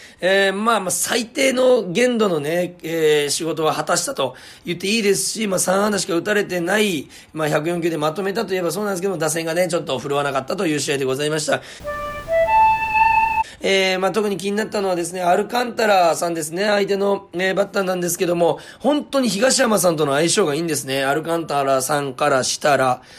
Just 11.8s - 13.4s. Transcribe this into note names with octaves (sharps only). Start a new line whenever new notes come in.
D5
E5
A5